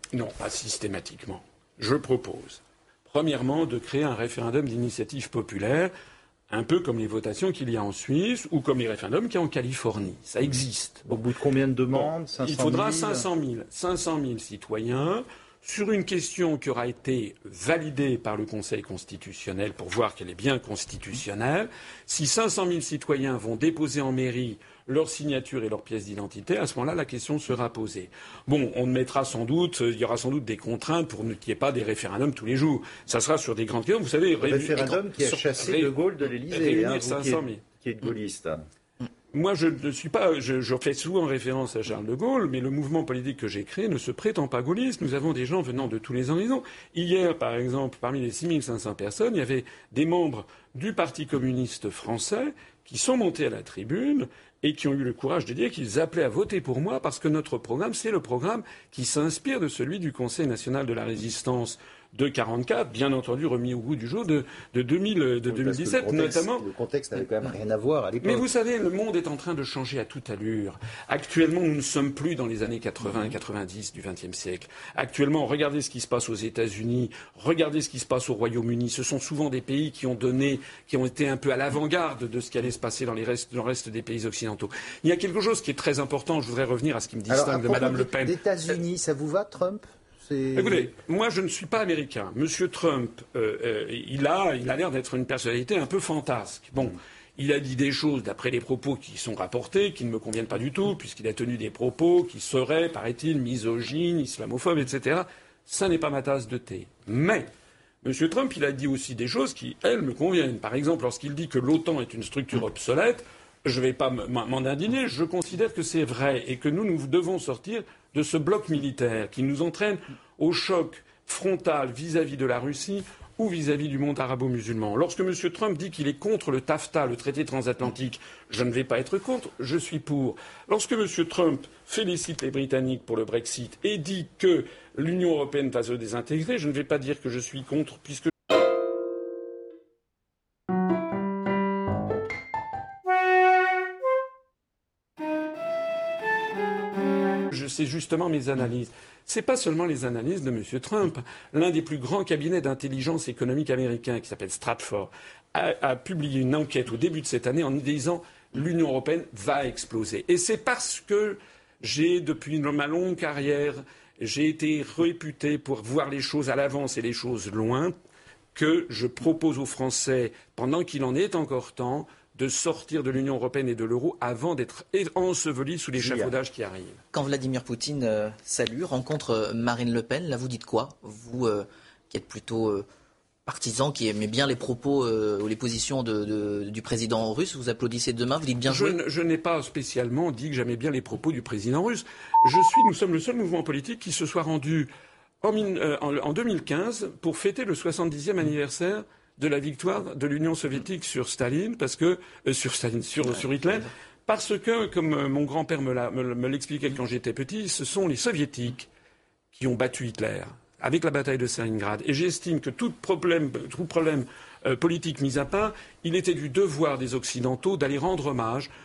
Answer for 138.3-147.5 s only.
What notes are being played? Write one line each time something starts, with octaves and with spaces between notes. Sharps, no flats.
E4 F4 A#4 C5 D#5
F#3
E4
G3
G3
G#1
A4
C7
A5
G5
F#4
C5
D#4
E5
A4 A5
G3 G#4
G3 C#4